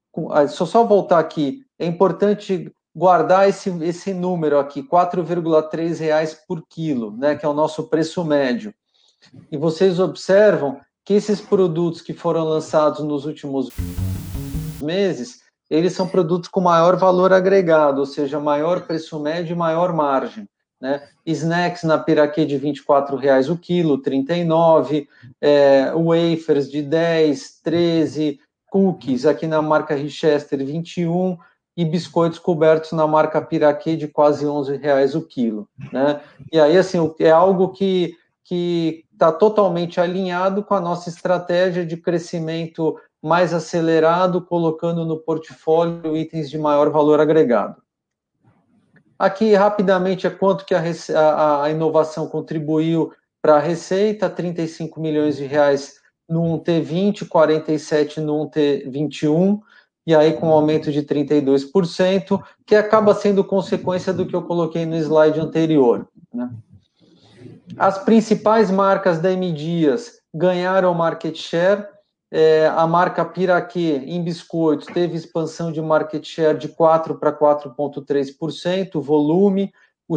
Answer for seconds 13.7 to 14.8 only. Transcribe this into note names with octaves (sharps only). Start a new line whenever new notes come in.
F2
F#2
D#3
C#3
D#3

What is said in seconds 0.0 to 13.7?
Ah, só só voltar aqui, é importante guardar esse, esse número aqui, R$ 4,3 por quilo, né, que é o nosso preço médio. E vocês observam que esses produtos que foram lançados nos últimos